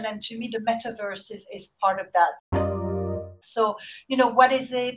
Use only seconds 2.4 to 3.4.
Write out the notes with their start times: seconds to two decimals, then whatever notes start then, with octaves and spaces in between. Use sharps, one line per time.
2.52 F#2 G3 F4 A#4 D5 D#5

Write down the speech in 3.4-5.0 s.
So, you know, what is it?